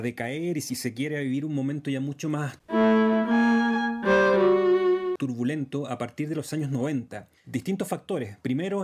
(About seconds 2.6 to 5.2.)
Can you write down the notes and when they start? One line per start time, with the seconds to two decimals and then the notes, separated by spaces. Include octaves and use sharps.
2.71 A3 E4
3.25 A#3 G#5
4.04 G3 C5
4.39 F#4